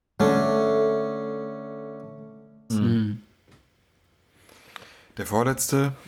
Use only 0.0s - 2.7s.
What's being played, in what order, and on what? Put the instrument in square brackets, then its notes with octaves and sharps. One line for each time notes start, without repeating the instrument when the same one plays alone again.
[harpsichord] D3 C#4 D4 [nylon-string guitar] A3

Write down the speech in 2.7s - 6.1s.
Mhm. Der vorletzte